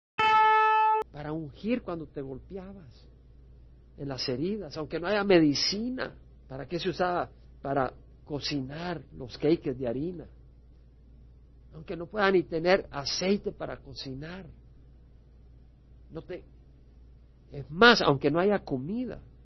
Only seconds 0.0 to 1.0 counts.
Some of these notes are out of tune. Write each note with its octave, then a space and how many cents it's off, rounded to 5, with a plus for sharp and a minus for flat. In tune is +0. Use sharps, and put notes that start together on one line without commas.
A4 -20